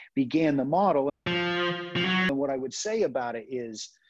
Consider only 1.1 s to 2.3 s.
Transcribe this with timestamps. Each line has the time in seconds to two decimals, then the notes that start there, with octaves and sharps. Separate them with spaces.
1.27 F3
1.96 F3
2.04 F#3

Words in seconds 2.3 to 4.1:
And what I would say about it is